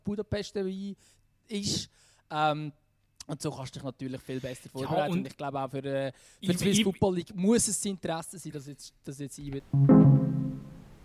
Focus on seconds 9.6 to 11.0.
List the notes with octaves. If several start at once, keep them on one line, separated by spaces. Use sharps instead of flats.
C#3
E3 G#3 C4
C#3